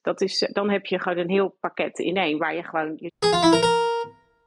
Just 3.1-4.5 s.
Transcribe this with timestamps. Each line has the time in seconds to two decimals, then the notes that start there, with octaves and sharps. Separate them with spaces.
3.23 G#4
3.33 F4
3.43 E4
3.53 A#4
3.63 A#4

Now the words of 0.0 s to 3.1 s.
Dat is, dan heb je gewoon een heel pakket in één, waar je gewoon, je